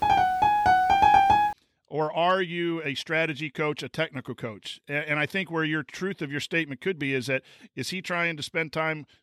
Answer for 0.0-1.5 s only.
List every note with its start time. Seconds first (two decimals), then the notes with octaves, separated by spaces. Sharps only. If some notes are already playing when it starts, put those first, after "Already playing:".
0.02 G#5
0.10 G5
0.17 F#5
0.42 G#5
0.66 F#5
0.90 G5
1.02 G#5
1.14 G5
1.30 G#5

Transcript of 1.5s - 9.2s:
or are you a strategy coach, a technical coach? And, and I think where your truth of your statement could be is that is he trying to spend time